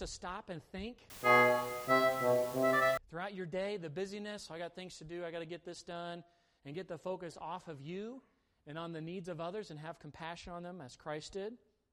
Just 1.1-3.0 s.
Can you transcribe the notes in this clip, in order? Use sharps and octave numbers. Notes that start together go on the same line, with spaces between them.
B2 G#4
C3 E5
B2
C3
E5
D5
E5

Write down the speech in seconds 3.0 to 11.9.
throughout your day, the busyness, I got things to do, I got to get this done, and get the focus off of you and on the needs of others and have compassion on them as Christ did?